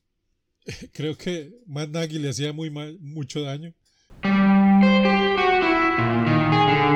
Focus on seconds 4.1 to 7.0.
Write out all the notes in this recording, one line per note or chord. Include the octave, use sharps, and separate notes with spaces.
G3
C5
G4
F#4
E4
A#2
D#3
G#4
D3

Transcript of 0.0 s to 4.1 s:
creo que Matt Nagy le hacía muy mucho daño.